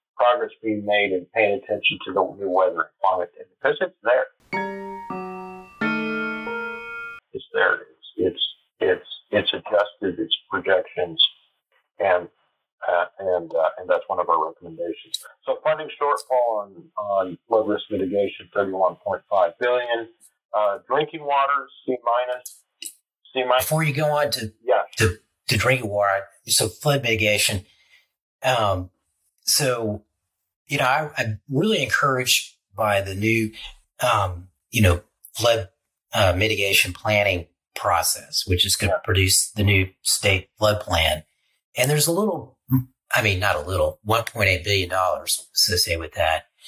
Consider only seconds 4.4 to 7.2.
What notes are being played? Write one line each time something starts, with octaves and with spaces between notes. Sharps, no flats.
G3 A#5 G#6 C#7
F#3 D6
D#3 A3 A4 F6 A6 C#7 D#7
A#4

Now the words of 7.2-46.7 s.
It's there. It's, it's, it's, it's adjusted its projections and uh, and uh, and that's one of our recommendations. So funding shortfall on on flood risk mitigation, thirty one point five billion. Uh, drinking water, C minus. C minus. Before you go on to yeah. to, to drinking water, so flood mitigation. Um, so you know, I, I'm really encouraged by the new, um, you know, flood uh, mitigation planning process, which is going to yeah. produce the new state flood plan. And there's a little, I mean, not a little, $1.8 billion associated with that.